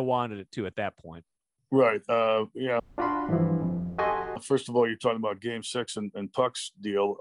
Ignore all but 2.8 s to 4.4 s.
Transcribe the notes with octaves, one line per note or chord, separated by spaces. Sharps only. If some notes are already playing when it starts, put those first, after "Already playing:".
D4 F4 F#4 D5 B5 C6
G2 E3 F3 E4
F2
F#4 G4 A4 D#5 G#5 C6